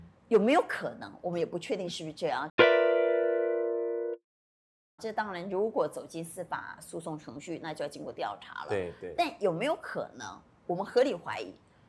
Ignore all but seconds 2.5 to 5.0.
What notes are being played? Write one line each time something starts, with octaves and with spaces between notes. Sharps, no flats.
F4 A#4 B4 C#5 D5 E5